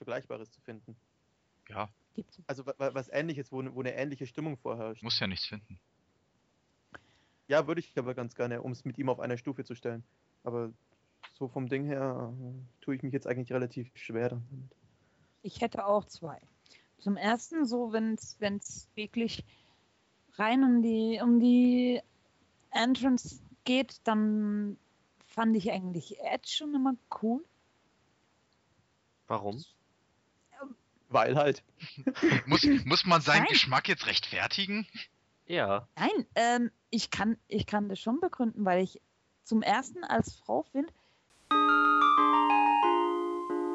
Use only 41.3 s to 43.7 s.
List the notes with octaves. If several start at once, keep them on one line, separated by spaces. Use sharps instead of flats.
D4 G#4 D#6
F6
D#6
D6
D4 G#4 C6
A#5
G#5
A#5
D4 F4 G#4 C6
D4 F4 G#4